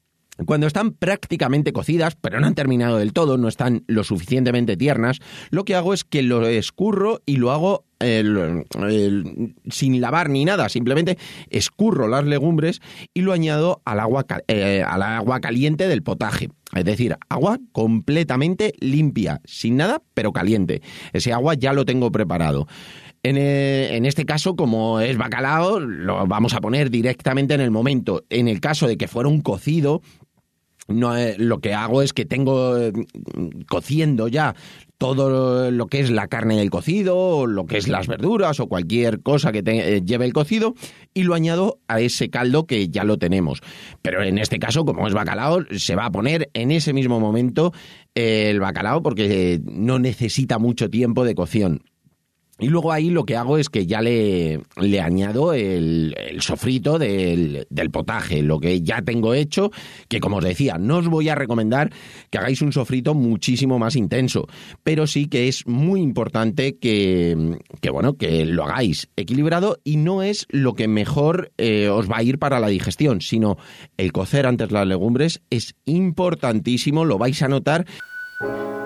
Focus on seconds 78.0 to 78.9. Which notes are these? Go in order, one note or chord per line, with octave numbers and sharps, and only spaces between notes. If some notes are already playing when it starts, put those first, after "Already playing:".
Already playing: F#6
A#2 G#3 C#4 E4